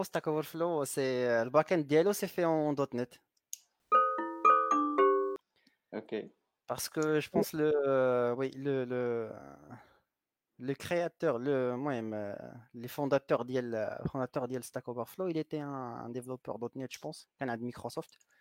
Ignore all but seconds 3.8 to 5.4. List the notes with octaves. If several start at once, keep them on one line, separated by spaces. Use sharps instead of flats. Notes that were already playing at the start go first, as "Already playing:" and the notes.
A4 C5
E4
A4 C5 D6
D4 D6
G4 C5